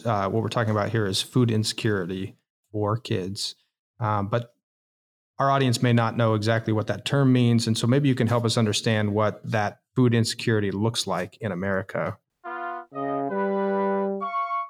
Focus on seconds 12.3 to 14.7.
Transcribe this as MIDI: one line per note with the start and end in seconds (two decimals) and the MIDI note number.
12.45 12.80 59
12.45 12.80 65
12.94 13.28 49
12.94 13.19 75
13.31 14.23 55
13.31 14.05 71
14.22 14.63 77
14.22 14.63 85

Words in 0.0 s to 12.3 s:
uh, what we're talking about here is food insecurity for kids, um, but our audience may not know exactly what that term means, and so maybe you can help us understand what that food insecurity looks like in America.